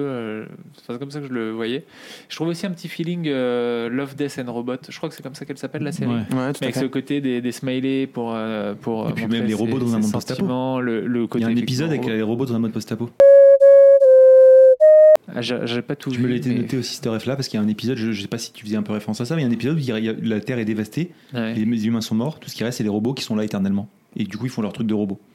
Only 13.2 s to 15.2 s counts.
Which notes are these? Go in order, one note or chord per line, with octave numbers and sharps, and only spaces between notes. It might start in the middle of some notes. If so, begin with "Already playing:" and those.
Already playing: C#5
C#5
C#5
C5
D#5